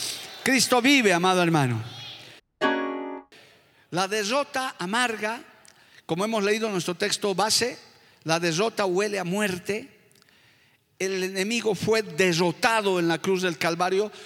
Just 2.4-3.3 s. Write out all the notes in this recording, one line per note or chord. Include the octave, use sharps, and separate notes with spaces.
A#3 C#4 D4 F#4 G#4 D#5